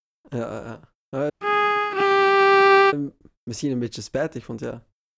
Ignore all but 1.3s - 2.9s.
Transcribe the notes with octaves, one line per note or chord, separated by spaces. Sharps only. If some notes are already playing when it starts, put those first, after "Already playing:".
G#4
G4